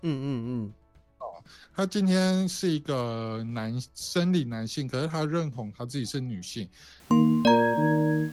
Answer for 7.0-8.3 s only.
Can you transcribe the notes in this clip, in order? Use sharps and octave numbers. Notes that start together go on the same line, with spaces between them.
D#3 A#3 C6
A#2 A#3 D5 A#5 G#6
D#3